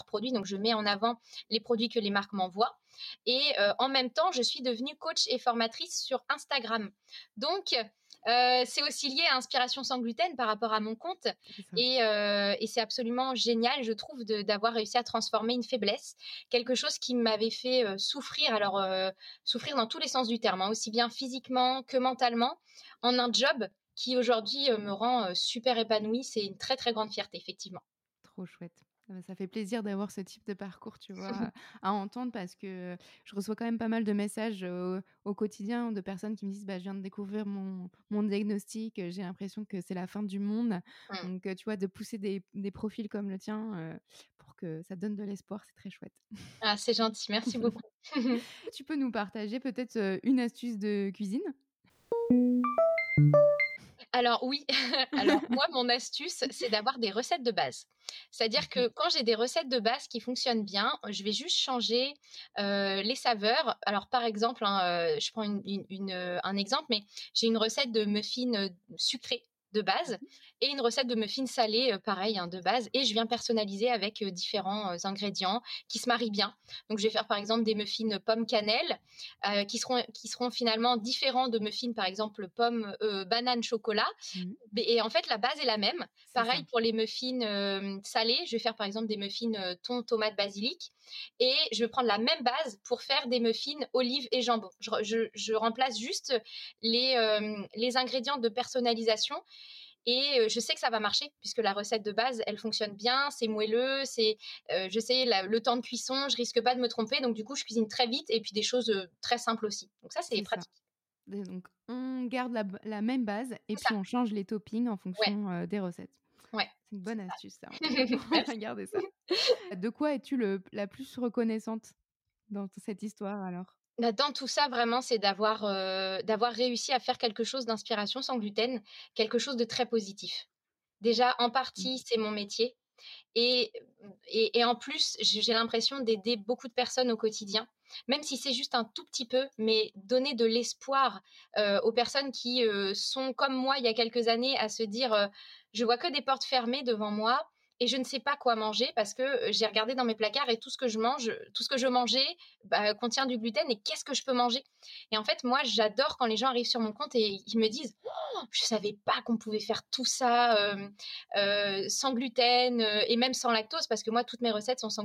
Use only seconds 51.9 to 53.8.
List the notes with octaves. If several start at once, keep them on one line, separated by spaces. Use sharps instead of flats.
A#4
B3
D6
E5
C7
D3
D5
C7